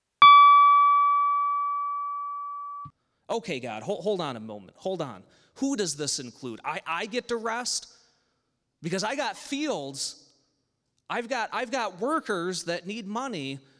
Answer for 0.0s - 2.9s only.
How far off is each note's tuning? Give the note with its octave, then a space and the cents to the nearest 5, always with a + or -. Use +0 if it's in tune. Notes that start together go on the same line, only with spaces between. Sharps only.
D6 -35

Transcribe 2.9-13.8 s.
Okay, God, hold, hold, on a moment. Hold on. Who does this include? I, I get to rest because I got fields. I've got, I've got workers that need money